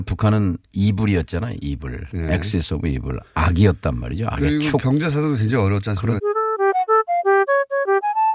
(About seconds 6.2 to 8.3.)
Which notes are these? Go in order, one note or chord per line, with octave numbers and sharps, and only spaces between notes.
G#4
A4
G4
F#5
A4
F5
G4
C#5
C#5
G4
G#5
A5